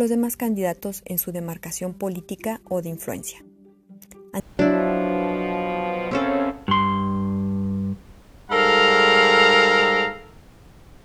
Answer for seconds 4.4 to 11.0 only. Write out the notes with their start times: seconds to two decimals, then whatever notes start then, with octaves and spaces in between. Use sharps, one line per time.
4.59 B2 F3 F#3 D4 E4
6.11 F#2 C#3 C4 C#4 A4
6.68 G2 C6
8.51 G#2 G3 A4 A#4 F5 A#5